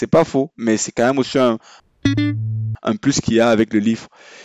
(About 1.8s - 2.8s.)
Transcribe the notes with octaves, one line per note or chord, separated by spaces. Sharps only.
A2 C#4
D4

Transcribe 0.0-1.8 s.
C'est pas faux, mais c'est quand même aussi un,